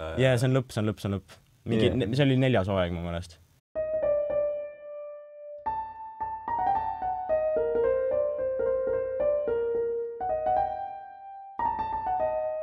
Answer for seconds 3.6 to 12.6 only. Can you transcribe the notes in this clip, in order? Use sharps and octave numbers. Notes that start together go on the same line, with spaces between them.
D#5
D#5
D5
D5
A5
A5
A#5
F#5
G5
A5
F#5
D#5
A#4
A#4
C5
D5
C5
A#4
C5
A#4
C5
D5
A#4
A#4
F#5
D#5
F#5
G5
A#5
A5
A5
A5
F#5
D#5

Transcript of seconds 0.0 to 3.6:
jaa, see on lõpp, see on lõpp, see on lõpp. mingi yeah., see oli neljas hooaeg mu meelest.